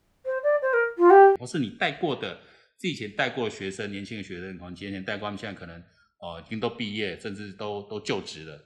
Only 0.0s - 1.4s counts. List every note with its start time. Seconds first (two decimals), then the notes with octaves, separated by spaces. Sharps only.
0.26 C5
0.43 D5
0.62 C5
0.73 A#4
0.98 F4
1.11 G4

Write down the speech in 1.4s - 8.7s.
或是你带过的，自己以前带过的学生，年轻的学生，可能几年前带过他们，现在可能、呃，已经都毕业，甚至都都就职了。